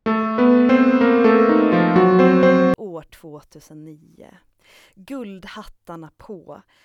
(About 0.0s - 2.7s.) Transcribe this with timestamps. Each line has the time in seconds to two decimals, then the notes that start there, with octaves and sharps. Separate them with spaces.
0.06 A3 A4
0.38 B3 B4
0.69 C4 C5
1.01 A#3 A#4
1.24 A3 A4
1.49 D#4
1.72 F3 F4
1.96 F#3 F#4
2.19 C4 C5
2.43 C4 C5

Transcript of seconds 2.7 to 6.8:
år 2009. Guldhattarna på,